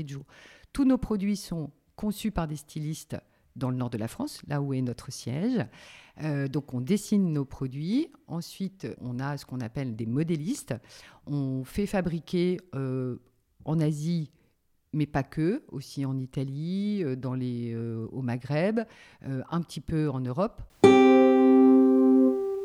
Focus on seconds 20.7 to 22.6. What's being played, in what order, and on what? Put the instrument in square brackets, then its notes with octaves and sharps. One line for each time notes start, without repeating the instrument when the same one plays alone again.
[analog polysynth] C4 [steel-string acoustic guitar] G4